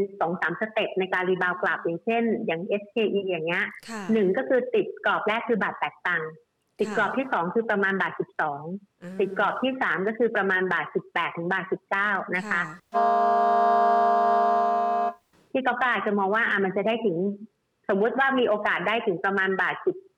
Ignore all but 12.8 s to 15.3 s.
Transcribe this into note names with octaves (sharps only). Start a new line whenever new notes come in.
G#3 A#3